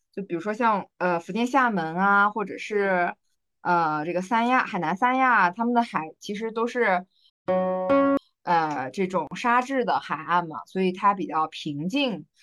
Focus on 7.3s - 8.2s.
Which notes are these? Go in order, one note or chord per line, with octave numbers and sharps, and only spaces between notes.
F#3
C#4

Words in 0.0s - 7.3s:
就比如说像呃福建厦门啊，或者是呃这个三亚海南三亚，他们的海其实都是